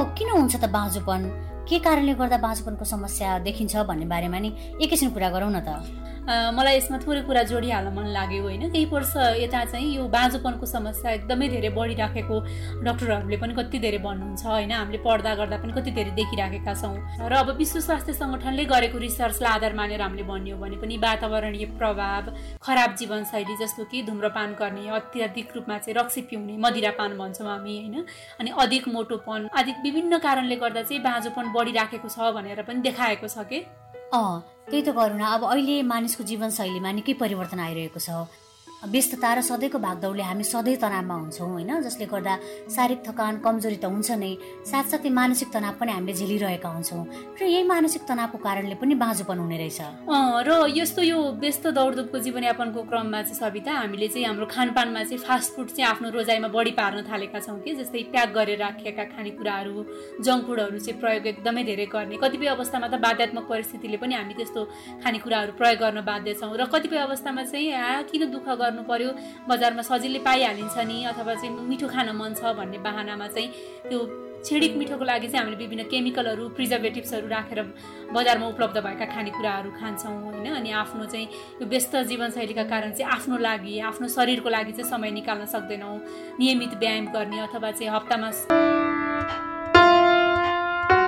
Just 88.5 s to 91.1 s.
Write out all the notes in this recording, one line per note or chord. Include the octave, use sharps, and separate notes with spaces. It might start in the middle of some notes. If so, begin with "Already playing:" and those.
Already playing: D4 E4
F4
F#4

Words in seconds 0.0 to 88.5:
किन हुन्छ त बाँझोपन? के कारणले गर्दा बाँझोपनको समस्या देखिन्छ भन्ने बारेमा नि एकैछिन कुरा गरौँ न त। मलाई यसमा थोरै कुरा जोडिहाल्न मन लाग्यो होइन। केही वर्ष यता चाहिँ यो बाँझोपनको समस्या एकदमै धेरै बढिराखेको डक्टरहरूले पनि कति धेरै भन्नुहुन्छ होइन। हामीले पढ्दा गर्दा पनि कति धेरै देखिराखेका छौँ। र अब विश्व स्वास्थ्य सङ्गठनले गरेको रिसर्चलाई आधार मानेर हामीले भन्यो भने पनि वातावरणीय प्रभाव खराब जीवनशैली जस्तो कि धुम्रपान गर्ने अत्याधिक रूपमा चाहिँ रक्सी पिउने मदिरापान भन्छौँ हामी होइन। अनि अधिक मोटोपन आदि विभिन्न कारणले गर्दा चाहिँ बाँझोपन बढिराखेको छ भनेर पनि देखाएको छ कि? अँ त्यही त न अब अहिले मानिसको जीवनशैलीमा निकै परिवर्तन आइरहेको छ। व्यस्तता र सधैँको भागदौडले हामी सधैँ तनावमा हुन्छौँ होइन? जसले गर्दा शारीरिक थकान कमजोरी त हुन्छ नै। साथसाथै मानसिक तनाव पनि हामीले झेलिरहेका हुन्छौँ। र यही मानसिक तनावको कारणले पनि बाँझोपन हुने रहेछ। र यस्तो यो व्यस्त दौडधुपको जीवनयापनको क्रममा चाहिँ सविता हामीले चाहिँ हाम्रो खानपानमा चाहिँ फास्ट फुड चाहिँ आफ्नो रोजाइमा बढी पार्न थालेका छौँ कि जस्तै प्याक गरेर राखिएका खानेकुराहरू जङ्क फुडहरू चाहिँ प्रयोग एकदमै धेरै गर्ने। कतिपय अवस्थामा त बाध्यात्मक परिस्थितिले पनि हामी त्यस्तो खानेकुराहरू प्रयोग गर्न बाध्य छौँ। र कतिपय अवस्थामा चाहिँ किन दुःख गर्नु पर्यो। बजारमा सजिलै पाइहालिन्छ नि अथवा चाहिँ मिठो खान मन छ भन्ने बाहनामा चाहिँ त्यो छिडिक मिठोको लागि चाहिँ हामीले विभिन्न केमिकलहरू प्रिजर्भेटिभ्सहरू राखेर बजारमा उपलब्ध भएका खानेकुराहरू खान्छौँ होइन? अनि आफ्नो चाहिँ यो व्यस्त जीवनशैलीका कारण चाहिँ आफ्नो लागि आफ्नो शरीरको लागि चाहिँ समय निकाल्न सक्दैनौँ। नियमित व्यायाम गर्ने अथवा चाहिँ हप्तामा